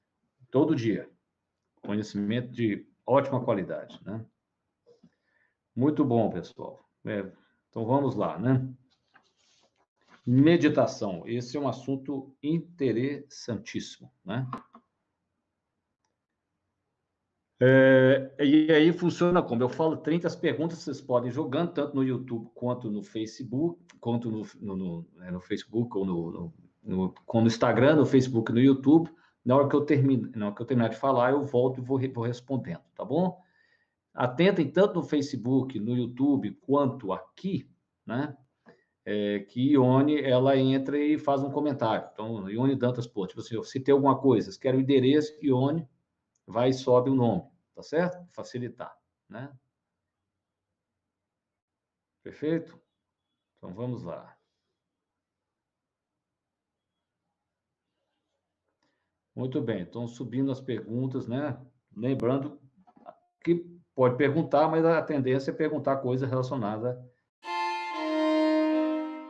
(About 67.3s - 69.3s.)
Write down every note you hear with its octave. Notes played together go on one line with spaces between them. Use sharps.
F4 A5
D#4 F4 A#4
C4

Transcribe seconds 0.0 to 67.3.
Todo dia. Conhecimento de ótima qualidade, né? Muito bom, pessoal. É, então vamos lá, né? Meditação. Esse é um assunto interessantíssimo, né? É, e aí funciona como? Eu falo 30 perguntas, vocês podem jogando, tanto no YouTube quanto no Facebook, quanto no, no, no, né, no Facebook ou no, no, no, Instagram, no Facebook no YouTube. Na hora que eu termino, na hora que eu terminar de falar, eu volto e vou, vou respondendo, tá bom? Atentem tanto no Facebook, no YouTube, quanto aqui, né? É, que Ione, ela entra e faz um comentário. Então, Ione Dantas, pô, tipo assim, se tem alguma coisa, se quer o endereço, Ione, vai e sobe o nome, tá certo? Facilitar, né? Perfeito? Então, vamos lá. Muito bem, então subindo as perguntas, né? Lembrando que pode perguntar, mas a tendência é perguntar coisa relacionada